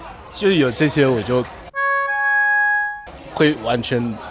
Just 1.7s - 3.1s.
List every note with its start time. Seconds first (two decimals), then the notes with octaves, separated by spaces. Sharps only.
1.76 C#5
2.08 G#5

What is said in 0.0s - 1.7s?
就有这些，我就